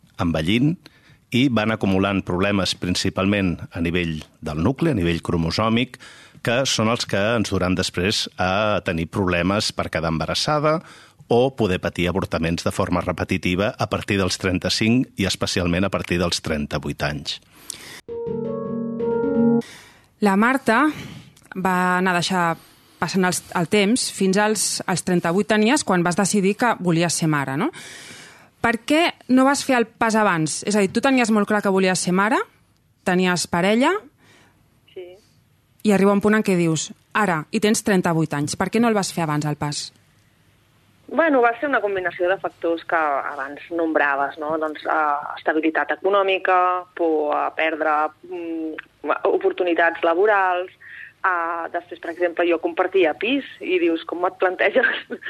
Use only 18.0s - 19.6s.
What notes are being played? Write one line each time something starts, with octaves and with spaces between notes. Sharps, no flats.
A#4
D3 G3 A#3 A4
C#5
D3 G3 A#3
D3 A3 A#4
A4
C#4
D3 A3 A#3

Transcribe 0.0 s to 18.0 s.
envellint i van acumulant problemes principalment a nivell del nucli, a nivell cromosòmic, que són els que ens duran després a tenir problemes per quedar embarassada o poder patir avortaments de forma repetitiva a partir dels 35 i especialment a partir dels 38 anys.